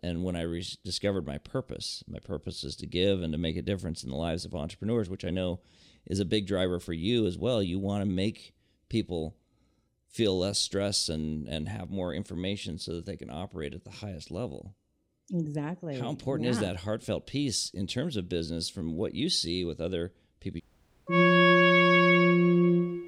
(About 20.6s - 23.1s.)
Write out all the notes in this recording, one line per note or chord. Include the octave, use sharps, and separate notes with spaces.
F3 C#5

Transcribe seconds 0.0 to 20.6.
And when I re- discovered my purpose, my purpose is to give and to make a difference in the lives of entrepreneurs, which I know is a big driver for you as well. You want to make people feel less stress and, and have more information so that they can operate at the highest level. Exactly. How important yeah. is that heartfelt piece in terms of business from what you see with other people